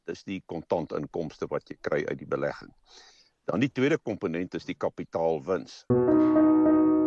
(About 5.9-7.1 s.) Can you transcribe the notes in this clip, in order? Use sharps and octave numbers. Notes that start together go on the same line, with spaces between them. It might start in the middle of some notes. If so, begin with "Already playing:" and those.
Already playing: B2
D#4
D#4
D#4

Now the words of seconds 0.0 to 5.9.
Dis die kontantinkomste wat jy kry uit die belegging. Dan die tweede komponent is die kapitaalwins.